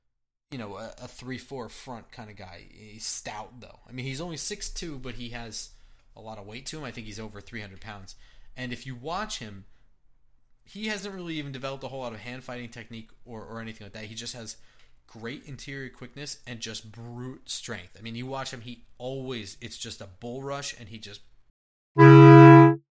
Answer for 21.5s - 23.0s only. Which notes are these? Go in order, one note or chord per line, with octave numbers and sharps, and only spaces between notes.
C#3 E4